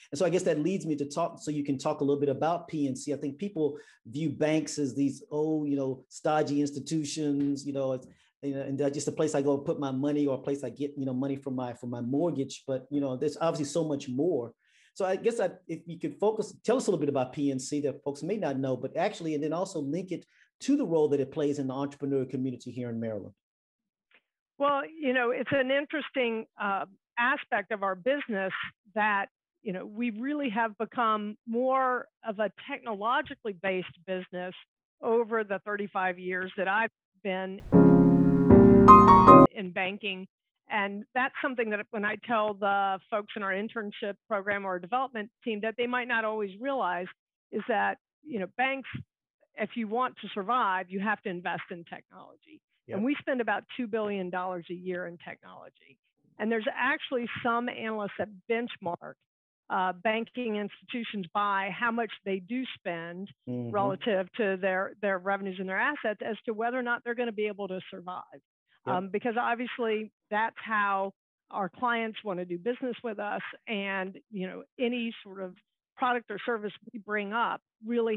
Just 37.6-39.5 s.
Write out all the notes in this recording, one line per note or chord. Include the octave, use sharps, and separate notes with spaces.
C#3 F3 G#3 C4
C2 A#2 G3
C6 D#6
A#5 C#6
C3 D#3 G3 C#4 F4 C6 D#6